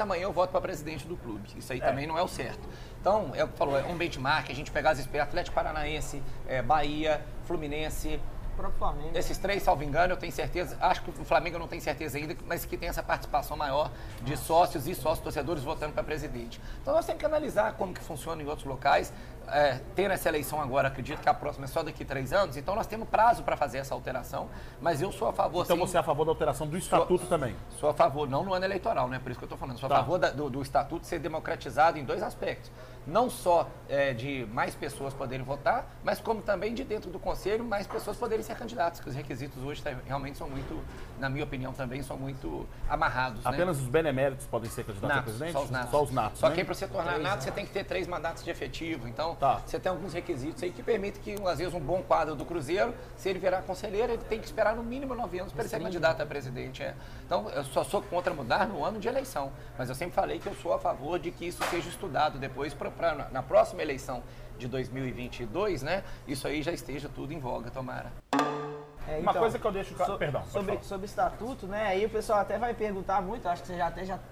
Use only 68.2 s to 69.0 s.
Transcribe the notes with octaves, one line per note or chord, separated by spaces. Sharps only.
C#3
D3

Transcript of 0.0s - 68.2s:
amanhã eu voto para presidente do clube. Isso aí também não é o certo. Então, é o que falou, é um benchmark, a gente pegar as espertas, Atlético Paranaense, é, Bahia, Fluminense, próprio Flamengo. esses três, salvo engano, eu tenho certeza, acho que o Flamengo não tem certeza ainda, mas que tem essa participação maior de sócios e sócios torcedores votando para presidente. Então nós temos que analisar como que funciona em outros locais. É, ter essa eleição agora, acredito que a próxima é só daqui a três anos, então nós temos prazo para fazer essa alteração, mas eu sou a favor Então sim, você é a favor da alteração do estatuto também. Sou a favor, não no ano eleitoral, né? Por isso que eu estou falando. Sou Tá. a favor da- do, do estatuto ser democratizado em dois aspectos. Não só é, de mais pessoas poderem votar, mas como também de dentro do conselho mais pessoas poderem ser candidatas, que os requisitos hoje tá- realmente são muito, na minha opinião também, são muito amarrados. né? Apenas os beneméritos podem ser candidatos a Natos, presidente? Só os natos. Só os natos, Só né? que para você tornar nato, você tem que ter três mandatos de efetivo. Então, Tá. você tem alguns requisitos aí que permitem que, às vezes, um bom quadro do Cruzeiro, se ele virar conselheiro, ele tem que esperar no mínimo nove anos para ele ser candidato a presidente. é. Então, eu só sou contra mudar no ano de eleição. Mas eu sempre falei que eu sou a favor de que isso seja estudado depois, pra, pra- na próxima eleição de 2022, né? Isso aí já esteja tudo em voga, tomara.